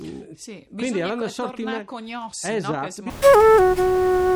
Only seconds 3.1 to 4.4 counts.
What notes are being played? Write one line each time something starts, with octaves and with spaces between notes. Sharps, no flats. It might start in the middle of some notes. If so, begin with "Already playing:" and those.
C#5
G#4
A4
F#4
F#4